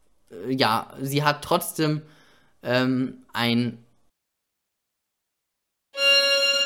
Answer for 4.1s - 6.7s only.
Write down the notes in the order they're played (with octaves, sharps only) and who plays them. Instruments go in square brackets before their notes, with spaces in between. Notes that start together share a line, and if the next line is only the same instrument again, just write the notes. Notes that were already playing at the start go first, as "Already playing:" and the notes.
[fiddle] C#5 F6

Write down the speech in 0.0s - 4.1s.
äh, ja, sie hat trotzdem ähm, ein